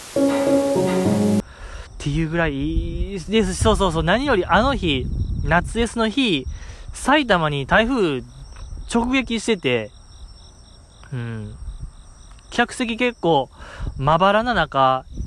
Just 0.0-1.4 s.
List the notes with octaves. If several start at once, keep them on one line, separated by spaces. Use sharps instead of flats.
C#4
C#4
F#3
G#2